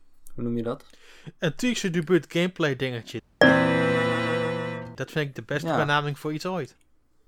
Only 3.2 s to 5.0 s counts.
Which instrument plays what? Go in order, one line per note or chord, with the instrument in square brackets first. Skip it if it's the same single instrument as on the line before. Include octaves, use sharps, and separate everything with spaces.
[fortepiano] E2 C4 [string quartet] A#2 E3 B4 [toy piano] D5